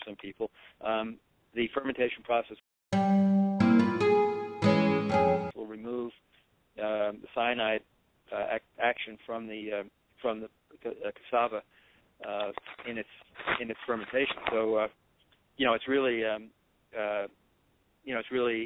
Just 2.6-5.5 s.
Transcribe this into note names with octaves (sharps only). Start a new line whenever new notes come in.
G3
A#3 C4 E4
F4 B4
G#4
E3 G#3 C#4
F2 C#4 G#4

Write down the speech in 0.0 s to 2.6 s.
some people. Um, the fermentation process